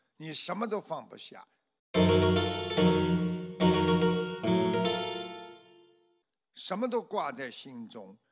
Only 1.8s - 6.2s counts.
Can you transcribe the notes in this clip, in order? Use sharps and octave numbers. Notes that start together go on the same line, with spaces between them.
F#2 D#3 F#3 A4 C5
F#4 A#4
F#4 A#4
F4 A4
A4
F2 D#3 F#3 F#4 A#4
F2 D#3 F#3 F#4 A#4
F#4 A#4
F#4 A#4
F#4 A#4
A2 F#3
A#4
F4 A4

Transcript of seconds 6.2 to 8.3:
什么都挂在心中。